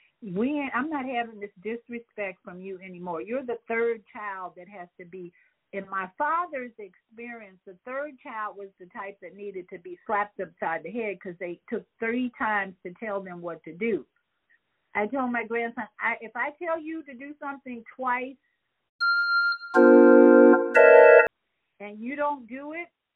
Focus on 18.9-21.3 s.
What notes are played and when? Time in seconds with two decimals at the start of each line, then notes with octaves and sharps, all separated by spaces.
19.00 F6
19.75 B3 D4 F4 A#4 C5
20.75 A#4 B4 C#5 D#5 E5 A5